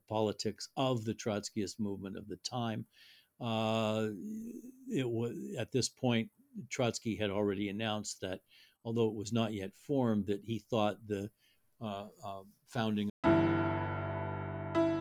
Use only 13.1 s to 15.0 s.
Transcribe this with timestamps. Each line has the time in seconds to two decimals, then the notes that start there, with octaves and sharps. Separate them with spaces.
13.24 G1 G2 E3 E4
14.75 E4